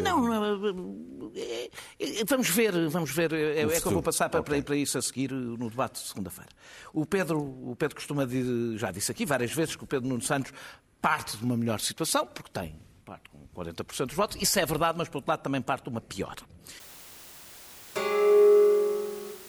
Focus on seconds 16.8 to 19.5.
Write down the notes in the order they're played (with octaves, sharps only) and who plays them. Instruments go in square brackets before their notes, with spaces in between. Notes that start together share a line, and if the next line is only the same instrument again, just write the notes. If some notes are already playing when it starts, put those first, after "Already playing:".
[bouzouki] F#3 G#3 G4 G#4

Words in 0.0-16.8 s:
Não, não, é- é- vamos ver, vamos ver. É, é que eu vou passar para, Ok. para isso a seguir no debate de segunda-feira. O Pedro, o Pedro costuma dizer, já disse aqui várias vezes, que o Pedro Nuno Santos parte de uma melhor situação, porque tem parte com 40% dos votos. Isso é verdade, mas por outro lado também parte de uma pior.